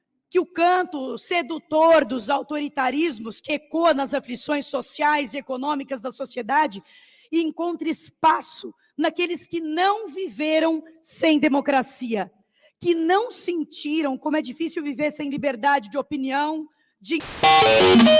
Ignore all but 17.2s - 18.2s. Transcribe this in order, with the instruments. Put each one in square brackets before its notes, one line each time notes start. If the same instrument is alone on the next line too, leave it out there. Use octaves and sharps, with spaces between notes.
[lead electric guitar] A#4 G5
A4 C#5
F#4 A#4
A3 A#3
D#5